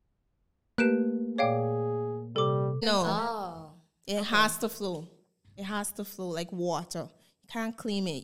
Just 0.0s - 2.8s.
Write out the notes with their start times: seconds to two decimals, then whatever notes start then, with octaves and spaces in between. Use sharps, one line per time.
0.78 A3 A#3 G4 B4 F#6 D7 E7
1.38 A#2 G#4 C#5 D5 F5 G5 D6
2.36 C3 G3 A4 D6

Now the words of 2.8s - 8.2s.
No. Oh. It okay. has to flow. It has to flow like water. You can't claim it.